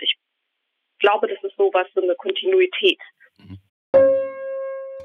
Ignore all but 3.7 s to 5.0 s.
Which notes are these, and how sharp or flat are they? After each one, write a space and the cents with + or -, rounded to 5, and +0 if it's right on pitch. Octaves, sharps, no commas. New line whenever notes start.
C5 +45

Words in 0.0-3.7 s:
Ich glaube, das ist sowas, so eine Kontinuität. Mhm.